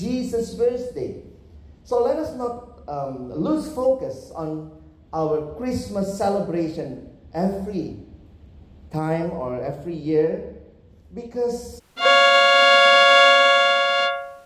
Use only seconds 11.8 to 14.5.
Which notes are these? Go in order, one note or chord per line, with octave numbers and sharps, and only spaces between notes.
C#5 F5